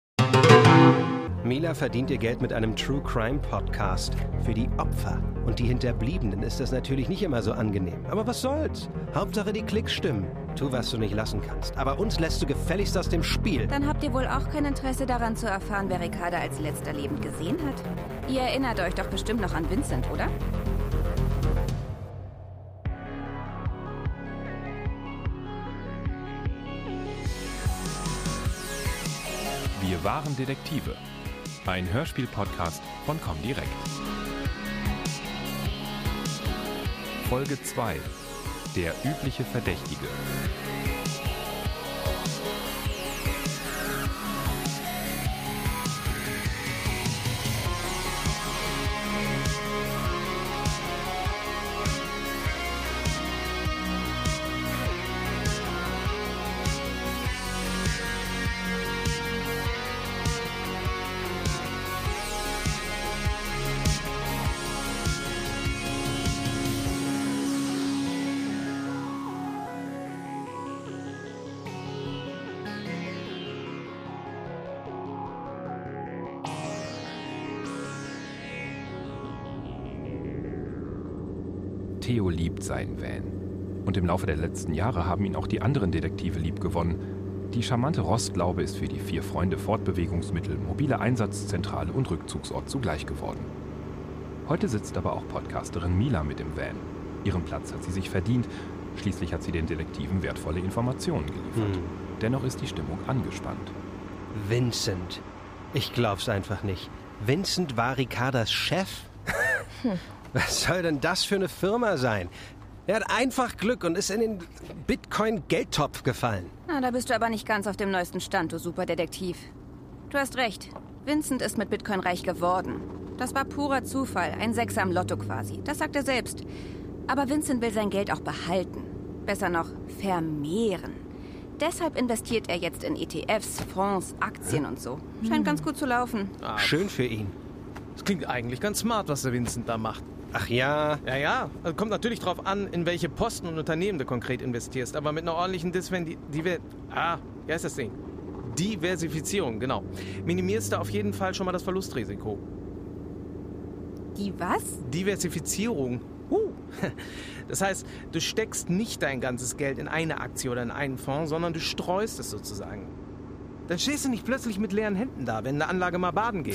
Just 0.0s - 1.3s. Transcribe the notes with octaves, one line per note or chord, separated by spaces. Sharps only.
C3
C3
E3
B2 D3
C3 E3